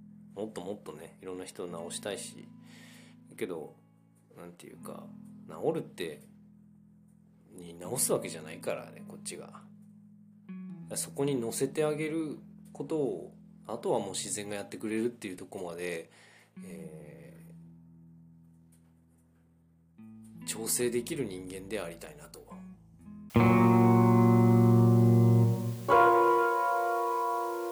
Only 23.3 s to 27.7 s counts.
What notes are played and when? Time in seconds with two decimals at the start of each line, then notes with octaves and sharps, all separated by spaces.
23.36 A#2 F#3
25.88 F4 A#4 B4 C#5